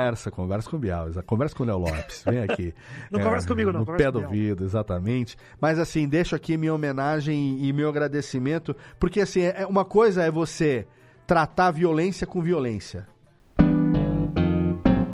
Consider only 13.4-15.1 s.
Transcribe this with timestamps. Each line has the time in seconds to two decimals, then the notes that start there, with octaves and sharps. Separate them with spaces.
13.59 E3 G3 B3 D4
13.94 G1 D3 E3
14.36 F2 D#3
14.85 A#1 G#2 F#3 C4